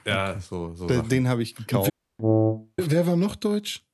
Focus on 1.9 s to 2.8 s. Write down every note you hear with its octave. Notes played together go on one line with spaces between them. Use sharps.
A2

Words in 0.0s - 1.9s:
ja, so, so. Den, den habe ich gekauft.